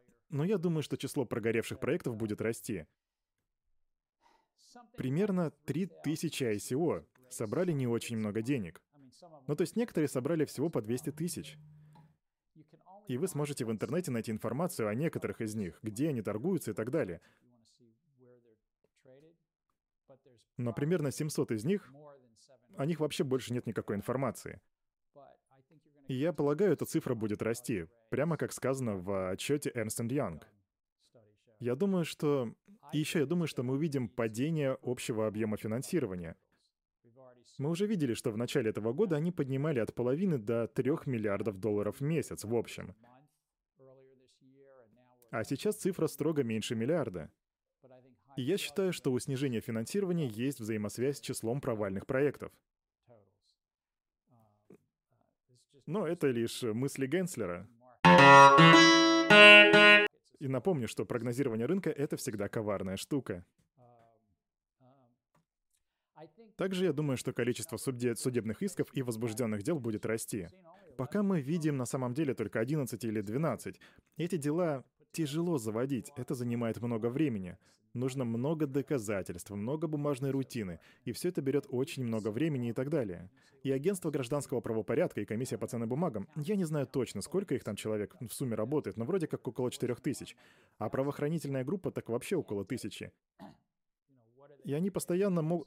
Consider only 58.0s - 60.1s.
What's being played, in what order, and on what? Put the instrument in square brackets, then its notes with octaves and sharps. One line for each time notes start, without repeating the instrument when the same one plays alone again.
[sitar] F2
C#3
E3
E4
G#3
G#3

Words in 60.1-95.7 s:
И напомню, что прогнозирование рынка— это всегда коварная штука. Также я думаю, что количество судебных исков и возбужденных дел будет расти. Пока мы видим на самом деле только 11 или 12. Эти дела тяжело заводить, это занимает много времени. Нужно много доказательств, много бумажной рутины, и все это берет очень много времени и так далее. И агентство гражданского правопорядка и комиссия по ценным бумагам, я не знаю точно, сколько их там человек в сумме работает, но вроде как около 4000. А правоохранительная группа так вообще около тысячи. И они постоянно могут...